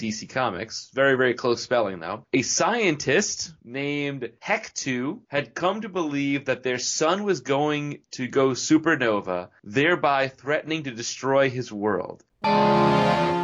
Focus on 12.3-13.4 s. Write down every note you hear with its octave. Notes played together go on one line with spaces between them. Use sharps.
E2 C#3 F3 G#3 F4 D5 A5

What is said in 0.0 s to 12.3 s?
DC Comics, very, very close spelling though, a scientist named Hectu had come to believe that their sun was going to go supernova, thereby threatening to destroy his world.